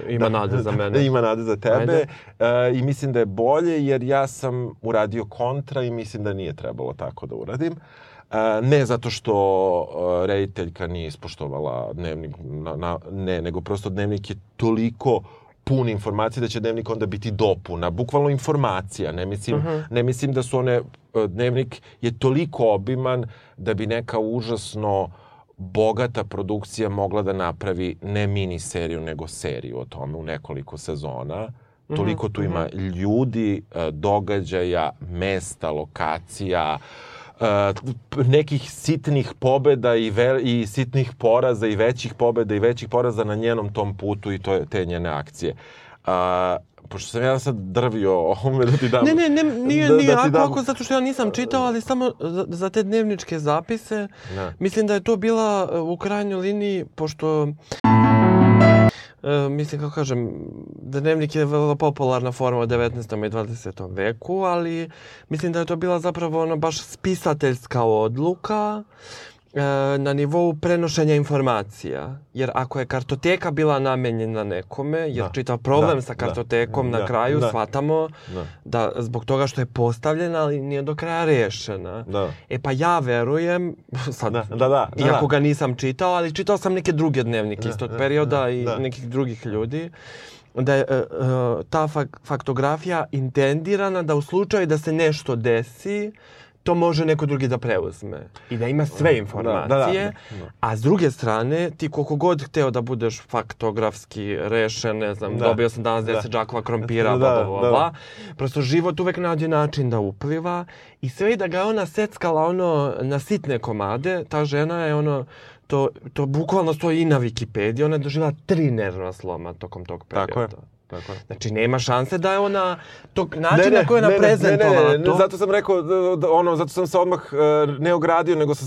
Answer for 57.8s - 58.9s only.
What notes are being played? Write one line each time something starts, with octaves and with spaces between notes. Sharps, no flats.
A2 A5
A2
F#3
A2
A2 E5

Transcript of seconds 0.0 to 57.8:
ima nade za mene. Da, ima nade za tebe. Ajde. E, I mislim da je bolje jer ja sam uradio kontra i mislim da nije trebalo tako da uradim. E, ne zato što e, rediteljka nije ispoštovala dnevnik, na, na, ne, nego prosto dnevnik je toliko pun informacije da će dnevnik onda biti dopuna, bukvalno informacija. Ne mislim, Mhm. ne mislim da su one, e, dnevnik je toliko obiman da bi neka užasno bogata produkcija mogla da napravi ne mini seriju, nego seriju o tome u nekoliko sezona. Toliko tu ima ljudi, e, događaja, mesta, lokacija, e, p- nekih sitnih pobeda i, ve, i sitnih poraza i većih pobeda i većih poraza na njenom tom putu i to je te njene akcije. A, pošto sam ja sad drvio o ovome da ti dam... Ne, ne, ne, nije, da- da nije ti ako, dam- ako, zato što ja nisam čitao, ali samo za, za te dnevničke zapise. Da. Mislim da je to bila e, u krajnjoj liniji, pošto,